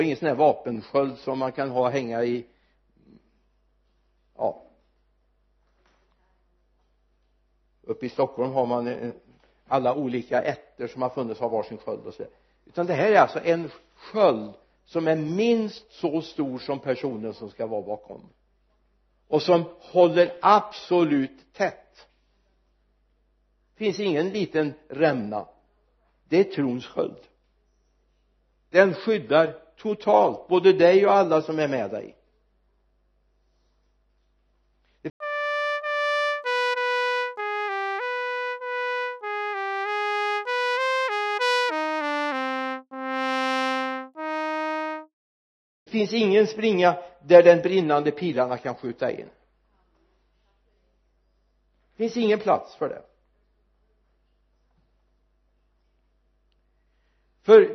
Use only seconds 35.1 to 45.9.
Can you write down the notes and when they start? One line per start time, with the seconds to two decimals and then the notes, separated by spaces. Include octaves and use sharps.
35.22 D5
35.84 D5
36.45 B4
36.76 B4
37.38 G#4
37.69 G4
38.00 B4
38.62 B4
39.23 G#4
39.54 G4
39.85 G#4
40.47 B4
40.78 C5
41.09 G#4
41.40 B4
41.70 D#4
42.01 D4
42.32 C4
42.94 C4
44.18 D#4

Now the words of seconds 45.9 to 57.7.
finns ingen springa där den brinnande pilarna kan skjuta in. Det finns ingen plats för det. För